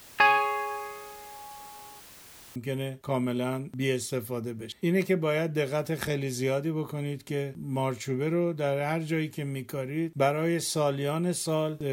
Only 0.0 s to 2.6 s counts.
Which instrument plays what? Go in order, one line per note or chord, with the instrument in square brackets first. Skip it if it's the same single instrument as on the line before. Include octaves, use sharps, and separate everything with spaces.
[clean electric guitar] G#4 C#5 G#5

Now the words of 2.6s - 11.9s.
ممکنه کاملا بی استفاده بشه. اینه که باید دقت خیلی زیادی بکنید که مارچوبه رو در هر جایی که میکارید برای سالیان سال